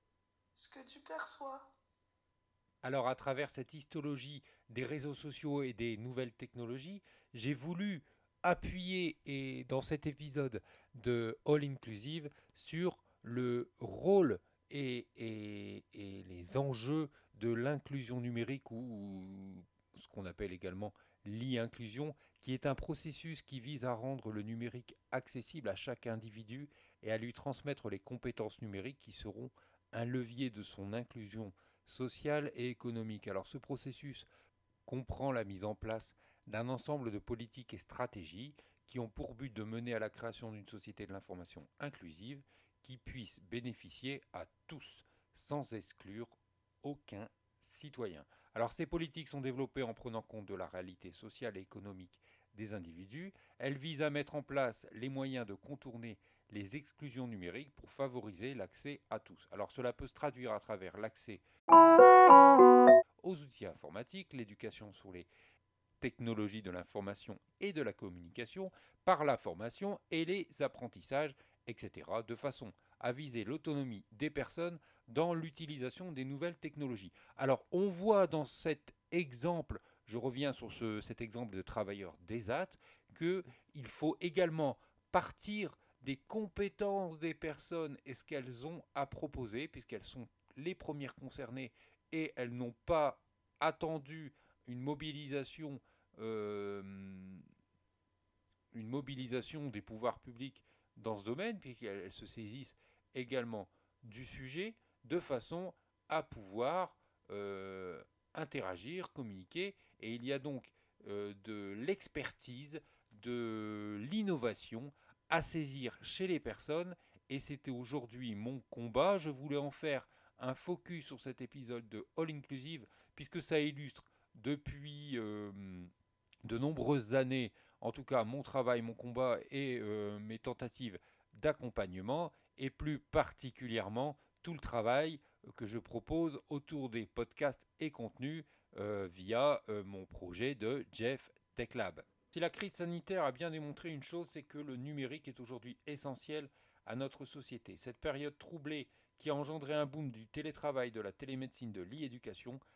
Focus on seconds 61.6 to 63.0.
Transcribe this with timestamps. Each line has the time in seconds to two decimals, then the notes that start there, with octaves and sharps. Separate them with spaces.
61.69 E4 G#5 B5
61.99 F#4 B4
62.29 C#4 G#5 B5
62.58 B3 F#4
62.87 E5